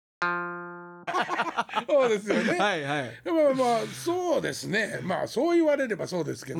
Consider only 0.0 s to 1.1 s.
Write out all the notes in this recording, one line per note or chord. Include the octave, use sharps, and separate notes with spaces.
F3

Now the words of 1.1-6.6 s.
そうですよね。はいはい。でもまあそうですね。まあそう言われればそうですけど。